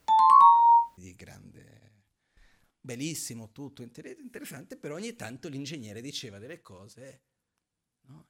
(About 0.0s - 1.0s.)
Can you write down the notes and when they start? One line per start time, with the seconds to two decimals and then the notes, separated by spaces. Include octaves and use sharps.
0.08 A5
0.19 C6
0.30 C#6
0.41 A#5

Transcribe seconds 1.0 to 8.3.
di grande... Bellissimo, tutto interessante, però ogni tanto l'ingegnere diceva delle cose, no?